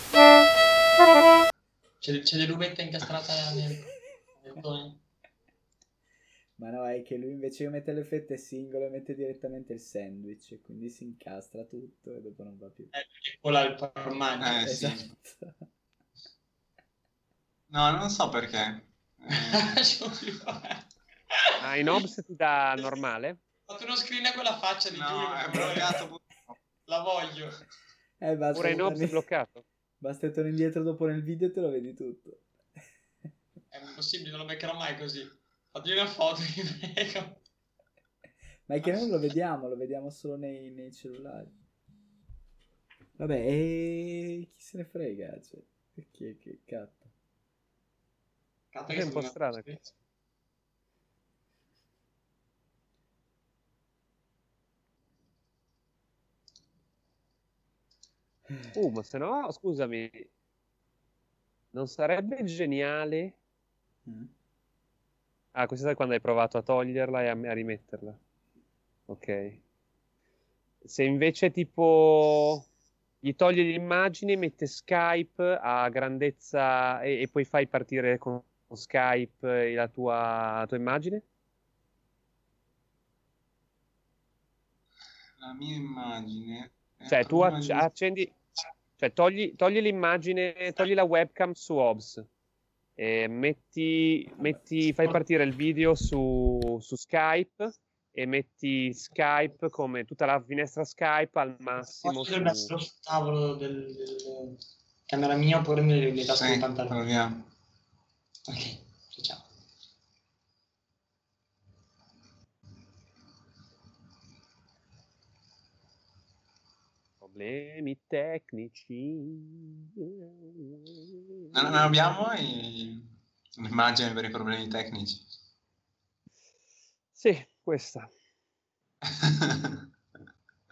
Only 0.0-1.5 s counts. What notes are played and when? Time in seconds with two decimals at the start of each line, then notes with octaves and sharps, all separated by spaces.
0.14 D4 E5
0.57 E5
0.99 F4
1.06 E4
1.14 D4
1.21 E4